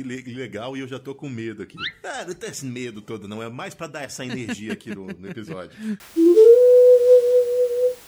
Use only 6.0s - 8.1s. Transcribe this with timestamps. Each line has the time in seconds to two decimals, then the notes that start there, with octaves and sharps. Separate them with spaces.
6.16 E4
6.26 F4
6.35 A4
6.44 A#4
6.54 B4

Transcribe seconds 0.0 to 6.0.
le legal, e eu já tô com medo aqui. Ah, não tem esse medo todo, não. É mais para dar essa energia aqui no, no episódio.